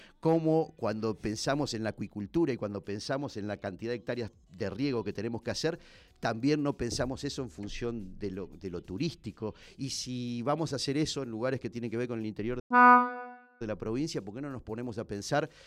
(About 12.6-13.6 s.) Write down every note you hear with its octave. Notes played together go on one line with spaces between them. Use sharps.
B3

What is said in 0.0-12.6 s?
Como cuando pensamos en la acuicultura y cuando pensamos en la cantidad de hectáreas de riego que tenemos que hacer, también no pensamos eso en función de lo, turístico. Y si vamos a hacer eso en lugares que tienen que ver con el interior